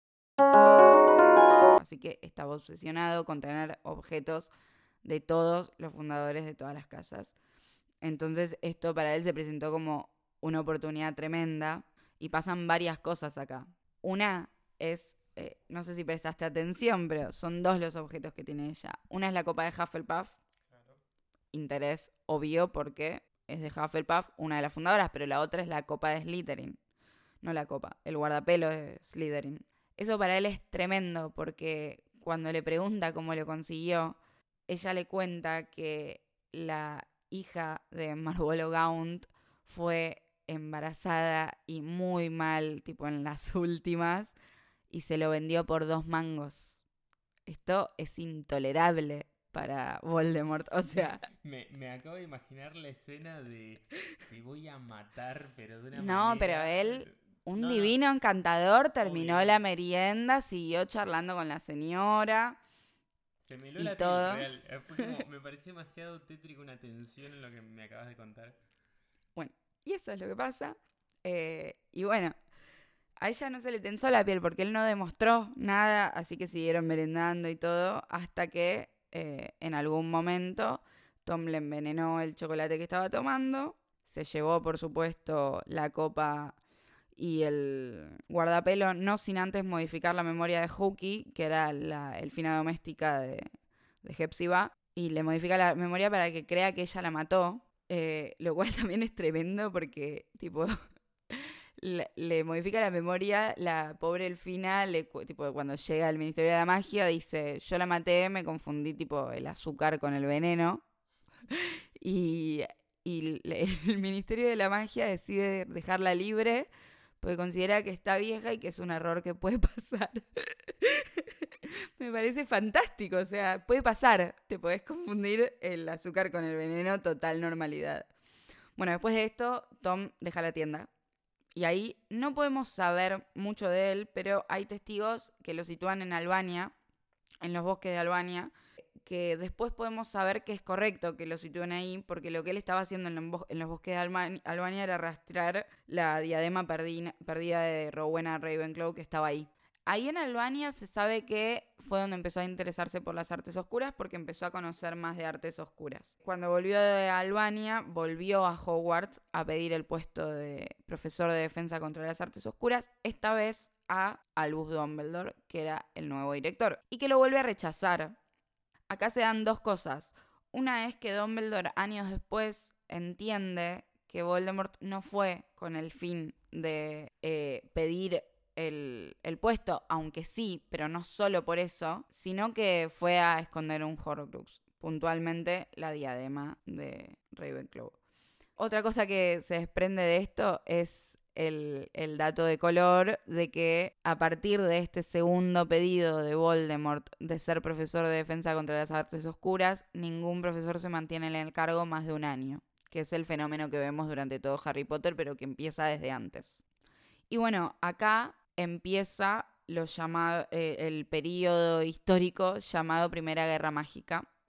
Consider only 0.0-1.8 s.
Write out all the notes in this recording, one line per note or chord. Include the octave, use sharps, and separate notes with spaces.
C#4
G#3
D5
F#4
D#4
B4
F4
G#5
D#5
F#3